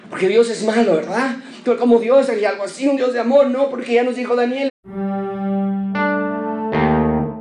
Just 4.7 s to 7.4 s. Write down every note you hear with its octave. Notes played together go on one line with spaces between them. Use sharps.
G3
A3 D4
D#2 D#3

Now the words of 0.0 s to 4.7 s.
Porque Dios es malo, ¿verdad? Pero como Dios algo así, un Dios de amor, no, porque ya nos dijo Daniel,